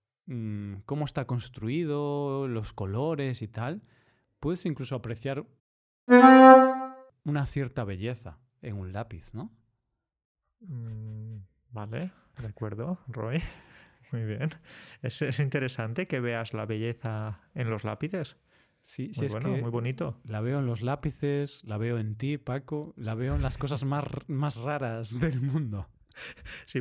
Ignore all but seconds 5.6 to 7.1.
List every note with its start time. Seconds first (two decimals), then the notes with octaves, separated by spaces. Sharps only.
6.10 B3
6.21 C4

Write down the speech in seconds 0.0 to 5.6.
mm, cómo está construido, los colores y tal, puedes incluso apreciar